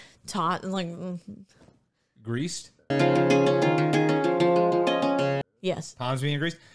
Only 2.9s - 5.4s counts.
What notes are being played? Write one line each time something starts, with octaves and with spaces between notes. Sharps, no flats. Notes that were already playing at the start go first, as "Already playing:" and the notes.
Already playing: C#3 A#3 D#4
F3 F4
F3
C#4 G#4
C#4
D#3 F4
D#3
D#3 G#4
C#4
F3
F3
G#3
F3
C#4 D#5
C#4
C#3